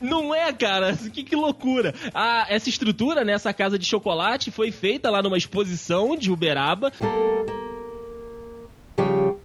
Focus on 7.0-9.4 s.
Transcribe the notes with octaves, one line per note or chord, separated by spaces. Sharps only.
G3 A3 A#3 A4 A#4
A#3
C#3 F3 G3 G4 C#5 G5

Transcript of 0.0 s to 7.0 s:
Não é, cara? Que, que loucura. A, essa estrutura, né, essa casa de chocolate, foi feita lá numa exposição de Uberaba,